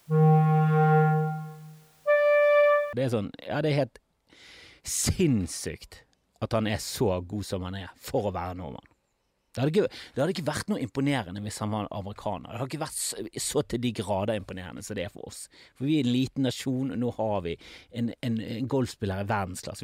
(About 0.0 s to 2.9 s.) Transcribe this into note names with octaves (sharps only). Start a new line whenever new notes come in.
D#3
D5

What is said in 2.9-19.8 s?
Det er sånn, ja det er helt sinnssykt at han er så god som han er for å være nordmann. Det hadde, ikke, det hadde ikke vært noe imponerende hvis han var amerikaner. Det hadde ikke vært så, til de grader imponerende som det er for oss. For vi er en liten nasjon, og nå har vi en, en, en golfspiller i verdensklasse.